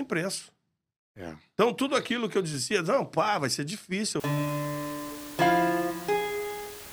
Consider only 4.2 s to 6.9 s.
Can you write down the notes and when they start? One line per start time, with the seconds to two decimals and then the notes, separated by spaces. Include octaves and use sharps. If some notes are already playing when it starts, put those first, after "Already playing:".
4.24 D3
5.39 F3 E4 F5
6.08 G#4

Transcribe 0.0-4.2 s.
preço. É. Então, tudo aquilo que eu dizia, não, pá, vai ser difícil